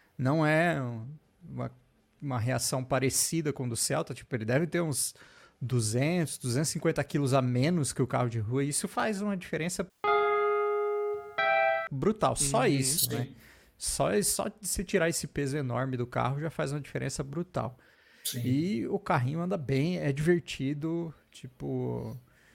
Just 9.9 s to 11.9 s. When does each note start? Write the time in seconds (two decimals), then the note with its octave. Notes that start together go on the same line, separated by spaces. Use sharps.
10.04 G#4 F5
11.38 E5 G5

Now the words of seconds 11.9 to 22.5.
brutal, só uhum, isso, sim. né? Só, só de se tirar esse peso enorme do carro já faz uma diferença brutal. Sim. E o carrinho anda bem, é divertido, tipo.